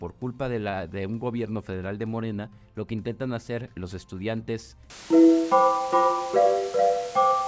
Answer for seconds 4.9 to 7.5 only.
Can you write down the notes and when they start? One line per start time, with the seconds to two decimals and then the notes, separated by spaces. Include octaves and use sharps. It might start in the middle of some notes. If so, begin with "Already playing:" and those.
5.10 E4 B4 E5
5.51 C5 G5 B5 D6
5.92 F4 C5 G5 B5 D6
6.33 G4 B4 D5 F5
6.74 B4 D5 F5
7.15 C5 G5 D6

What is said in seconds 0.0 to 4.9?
por culpa de, la, de un gobierno federal de Morena, lo que intentan hacer los estudiantes